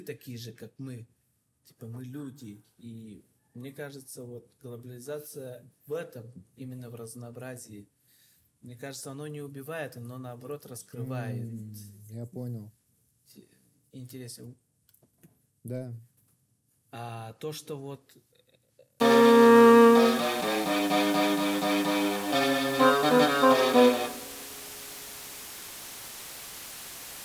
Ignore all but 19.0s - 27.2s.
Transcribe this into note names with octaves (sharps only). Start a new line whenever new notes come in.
C3 A#3
B2
A#2
G#2
G2
G2
G2
G2
G2
G2
C3
C#3 C4
D3
D#3 B3
D3
C#3
C4
B2
A#2 B3